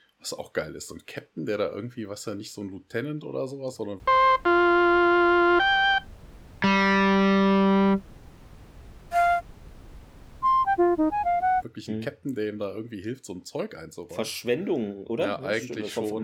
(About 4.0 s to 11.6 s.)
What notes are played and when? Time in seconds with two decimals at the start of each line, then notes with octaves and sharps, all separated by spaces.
4.07 C5
4.45 F4
5.60 G5
6.64 G3
9.13 F5
10.43 C6
10.66 G5
10.78 F4
10.98 D#4
11.11 G#5
11.25 F5
11.41 F#5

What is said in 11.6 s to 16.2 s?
wirklich ein mhm. Captain, der ihm da irgendwie hilft, so ein Zeug einzubauen. Verschwendung, oder? Ja, eigentlich vom, schon.